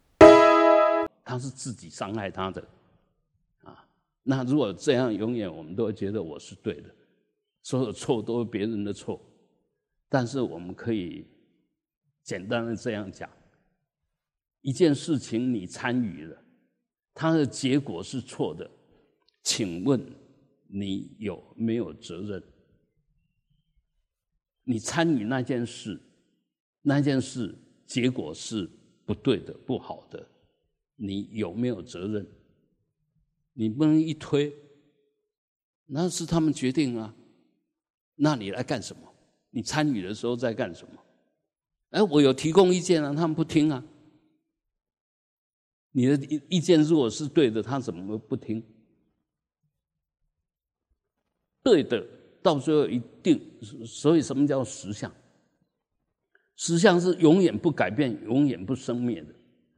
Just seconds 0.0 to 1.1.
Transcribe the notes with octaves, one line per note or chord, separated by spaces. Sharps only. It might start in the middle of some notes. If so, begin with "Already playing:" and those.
E4 G#4 D#5